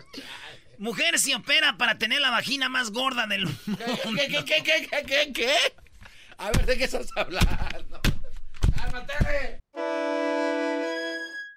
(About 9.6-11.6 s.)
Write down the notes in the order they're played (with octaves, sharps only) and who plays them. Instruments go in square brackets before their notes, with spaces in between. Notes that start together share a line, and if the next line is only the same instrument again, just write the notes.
[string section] D4 [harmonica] E4 [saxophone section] B4
[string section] G#6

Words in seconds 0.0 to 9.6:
Mujer se opera para tener la vagina más gorda del mundo. ¿Qué, qué, qué, qué, qué, qué, qué? A ver, ¿de qué estás hablando? ¡Cálmate!